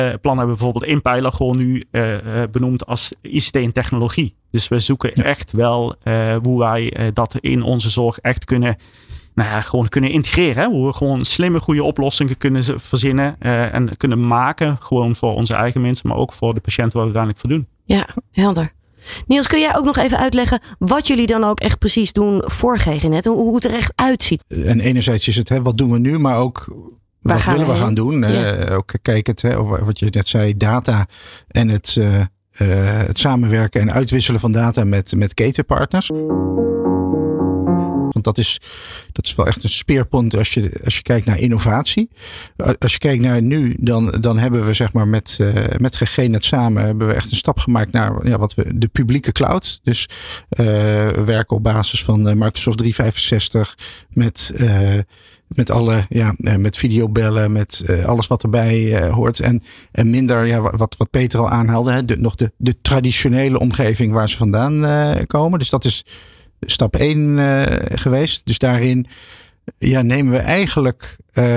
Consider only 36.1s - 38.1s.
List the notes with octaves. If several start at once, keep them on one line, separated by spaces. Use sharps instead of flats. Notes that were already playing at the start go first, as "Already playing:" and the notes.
Already playing: D#3
F#2
A#3
F#2
D#3
F#2
F3
C#3